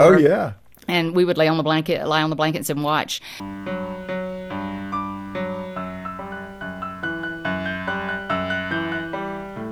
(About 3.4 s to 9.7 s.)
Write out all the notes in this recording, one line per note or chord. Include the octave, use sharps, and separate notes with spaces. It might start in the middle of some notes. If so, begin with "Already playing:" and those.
Already playing: G2
F#3
F#3
G2
G2 D6
F#3
F#2 E6
E6
G3
F#6
F#2 F#6
E6
E3 F#6
F#6
F#2 F#6
G6
G3 F#6
F#6
F#2 E6
F#6
E3 G6
F#6
G3
A2